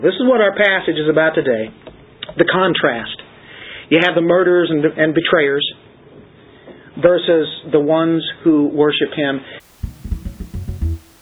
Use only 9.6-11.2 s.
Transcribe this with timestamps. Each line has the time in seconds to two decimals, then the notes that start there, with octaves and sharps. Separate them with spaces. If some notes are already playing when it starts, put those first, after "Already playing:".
9.83 D#3
10.04 D#3
10.11 E3
10.25 F#3
10.40 E3
10.54 F#2
10.68 F#2
10.81 E2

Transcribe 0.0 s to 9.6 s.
This is what our passage is about today. The contrast. You have the murderers and, and betrayers, versus the ones who worship him.